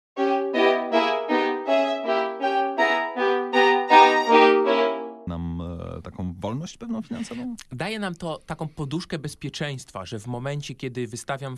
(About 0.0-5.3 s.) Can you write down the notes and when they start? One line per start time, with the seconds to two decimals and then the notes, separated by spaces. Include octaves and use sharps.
0.17 C#4 G4 C#5
0.54 B3 E4 G4 D#5
0.92 A#3 E4 G#4 E5
1.29 B3 D#4 G4 G5
1.66 C#4 G#4 E5
2.04 A#3 E4 G4
2.41 C#4 G4 G5
2.78 B3 E4 G#4 A#5
3.16 B3 G4
3.53 B3 G4 A#5
3.90 B3 D#4 G4 A#5
4.28 A#3 D#4 G4
4.65 A#3 C#4 E4